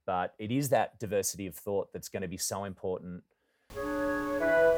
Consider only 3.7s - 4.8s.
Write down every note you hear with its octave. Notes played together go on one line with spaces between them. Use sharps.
D4 G#4 C#5
E3 B4